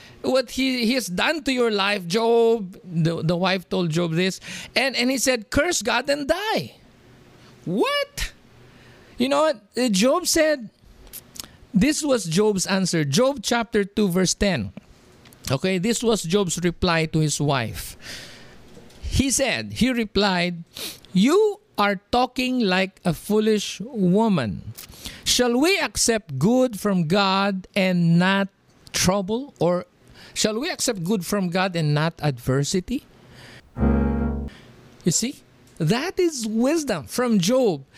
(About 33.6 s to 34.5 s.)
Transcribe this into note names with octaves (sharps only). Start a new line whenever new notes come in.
C#2 A#3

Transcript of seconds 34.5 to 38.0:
You see? That is wisdom from Job.